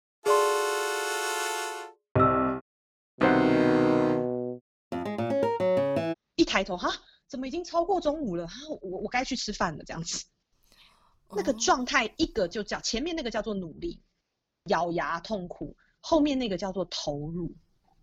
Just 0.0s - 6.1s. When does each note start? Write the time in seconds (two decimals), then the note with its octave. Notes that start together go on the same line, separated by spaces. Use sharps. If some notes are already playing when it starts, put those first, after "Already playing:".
0.26 F4 F#4 G#4 A4 D5 C6
2.16 C2 D#5 E6
3.21 C2 B2 D#3 C5 F#5
4.92 F2
5.05 G#3
5.18 A#2
5.30 C#4
5.43 A#4
5.60 F#3
5.77 C#3
5.96 E3